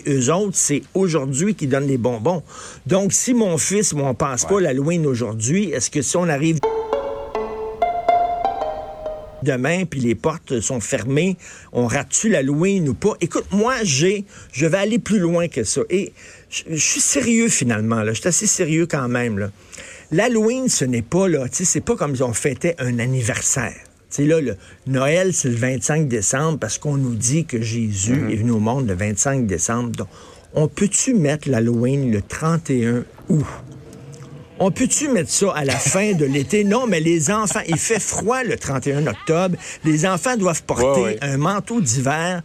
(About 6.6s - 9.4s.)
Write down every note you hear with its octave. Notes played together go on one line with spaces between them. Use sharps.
A4
C#5
A3
F5
F5
G5
D#5
D#5